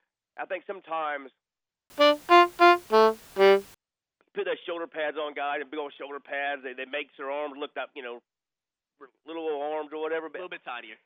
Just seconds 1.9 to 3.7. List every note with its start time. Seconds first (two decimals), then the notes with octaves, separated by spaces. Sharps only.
2.00 D4
2.31 F4
2.61 F4
2.93 A3
3.39 G3